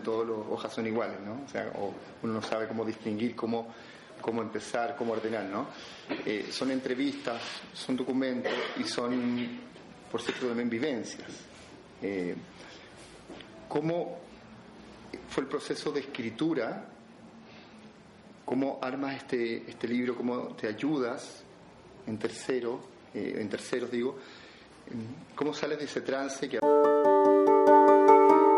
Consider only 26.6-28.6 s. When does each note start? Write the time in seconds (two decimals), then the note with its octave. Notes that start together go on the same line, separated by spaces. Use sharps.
26.62 D4 A4
26.84 D5
27.04 D4 G4
27.25 D4
27.47 A4
27.67 D4
27.88 D5
28.08 A4
28.29 D#4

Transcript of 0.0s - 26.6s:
todas las hojas son iguales, ¿no? O sea, o uno no sabe cómo distinguir, cómo, cómo empezar, cómo ordenar, ¿no? Eh, son entrevistas, son documentos y son, por cierto, también vivencias. Eh, ¿Cómo fue el proceso de escritura? ¿Cómo armas este, este libro? ¿Cómo te ayudas en tercero, eh, en terceros digo? ¿Cómo sales de ese trance que a